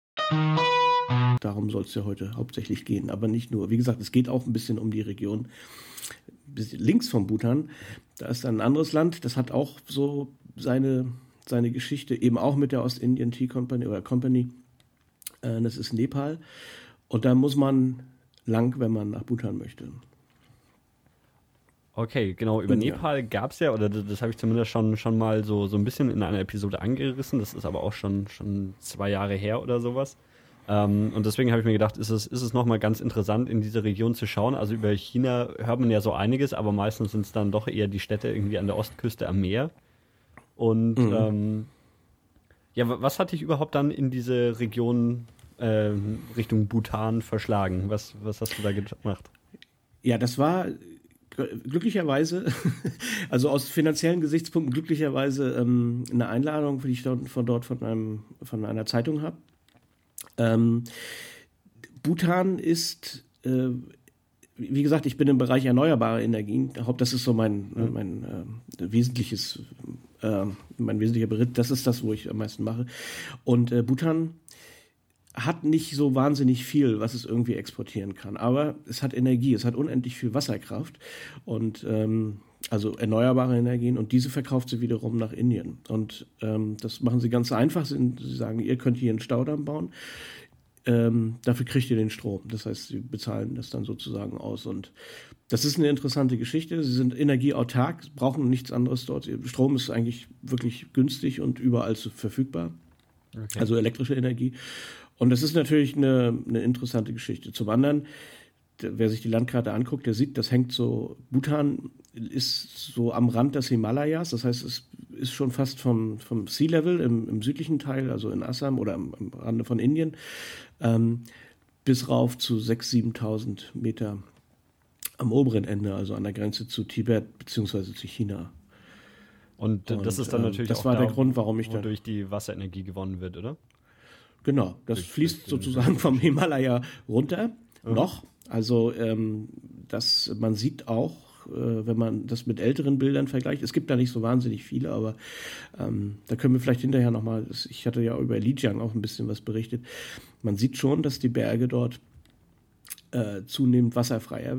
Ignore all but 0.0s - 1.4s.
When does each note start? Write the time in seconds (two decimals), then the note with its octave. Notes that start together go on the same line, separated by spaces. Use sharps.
0.19 D#5
0.32 D#3
0.57 B4
1.10 B2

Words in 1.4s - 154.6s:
darum soll es ja heute hauptsächlich gehen, aber nicht nur. Wie gesagt, es geht auch ein bisschen um die Region links vom Bhutan. Da ist ein anderes Land, das hat auch so seine, seine Geschichte, eben auch mit der Ostindien Tea Company oder Company. Äh, das ist Nepal. Und da muss man lang, wenn man nach Bhutan möchte. Okay, genau. Über ja. Nepal gab es ja, oder das, das habe ich zumindest schon, schon mal so, so ein bisschen in einer Episode angerissen. Das ist aber auch schon, schon zwei Jahre her oder sowas. Ähm, und deswegen habe ich mir gedacht, ist es, ist es nochmal ganz interessant, in diese Region zu schauen. Also über China hört man ja so einiges, aber meistens sind es dann doch eher die Städte irgendwie an der Ostküste am Meer. Und mhm. ähm, ja, was hat dich überhaupt dann in diese Region äh, Richtung Bhutan verschlagen? Was, was hast du da gemacht? Ja, das war glücklicherweise, also aus finanziellen Gesichtspunkten glücklicherweise ähm, eine Einladung, die ich dort, von dort von einem von einer Zeitung habe. Ähm, Bhutan ist äh, wie gesagt, ich bin im Bereich erneuerbare Energien. Das ist so mein, mhm. mein äh, wesentliches, äh, mein wesentlicher Beritt. Das ist das, wo ich am meisten mache. Und äh, Bhutan hat nicht so wahnsinnig viel, was es irgendwie exportieren kann. Aber es hat Energie, es hat unendlich viel Wasserkraft und ähm, also erneuerbare Energien und diese verkauft sie wiederum nach Indien. Und ähm, das machen sie ganz einfach. Sie sagen, ihr könnt hier einen Staudamm bauen. Ähm, dafür kriegt ihr den Strom. Das heißt, sie bezahlen das dann sozusagen aus. Und das ist eine interessante Geschichte. Sie sind energieautark, brauchen nichts anderes dort. Strom ist eigentlich wirklich günstig und überall verfügbar. Okay. Also elektrische Energie. Und das ist natürlich eine, eine interessante Geschichte. Zum anderen, wer sich die Landkarte anguckt, der sieht, das hängt so, Bhutan ist so am Rand des Himalayas, das heißt, es ist schon fast vom, vom Sea Level im, im südlichen Teil, also in Assam oder am, am Rande von Indien, ähm, bis rauf zu 6.000, 7.000 Meter am oberen Ende, also an der Grenze zu Tibet beziehungsweise zu China. Und, Und das ist dann ähm, natürlich das auch war da, der Grund, warum ich da durch die Wasserenergie gewonnen wird, oder? Genau, das durch, fließt sozusagen vom Himalaya runter mhm. noch. Also ähm, das, man sieht auch, äh, wenn man das mit älteren Bildern vergleicht, es gibt da nicht so wahnsinnig viele, aber ähm, da können wir vielleicht hinterher nochmal, ich hatte ja über Lijiang auch ein bisschen was berichtet, man sieht schon, dass die Berge dort äh, zunehmend wasserfreier